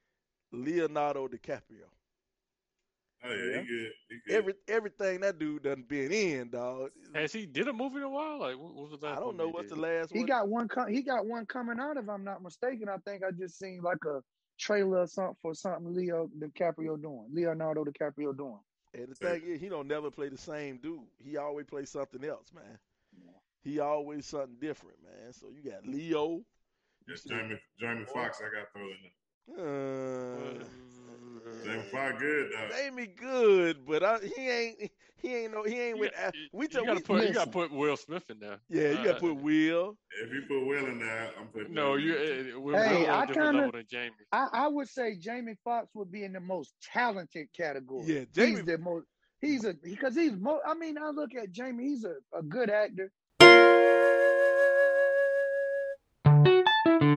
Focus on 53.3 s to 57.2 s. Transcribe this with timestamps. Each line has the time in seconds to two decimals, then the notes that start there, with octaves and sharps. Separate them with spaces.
53.40 F4 A#4 C#5 C6
56.26 D3
56.45 F#4
56.67 A5
56.86 E4
57.01 D3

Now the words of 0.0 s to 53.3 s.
Leonardo DiCaprio. Oh, yeah, Yeah. he good. He good. Every everything that dude done been in, dog. Has he did a movie in a while? Like what, what was that? I don't know what's the last He one. got one. Co- he got one coming out. If I'm not mistaken, I think I just seen like a trailer or something for something Leo DiCaprio doing. Leonardo DiCaprio doing. And the thing is, he don't never play the same dude. He always plays something else, man. Yeah. He always something different, man. So you got Leo. That's Jamie, Jamie Foxx I got thrown in there. Uh, Jamie Foxx good, dog. Jamie good, but I, he ain't. He ain't no. He ain't You with. got- we you just gotta we, put you gotta put Will Smith in there. yeah. You got to Uh, put Will. If you put Will in there, I'm putting No, Jamie you in. uh, Will Hey, Will on I a different kinda- Jamie. I, I would say Jamie Foxx would be in the most talented category. Yeah, Jamie- He's the most. He's a because he's mo. I mean, I look at Jamie. He's a, a good actor.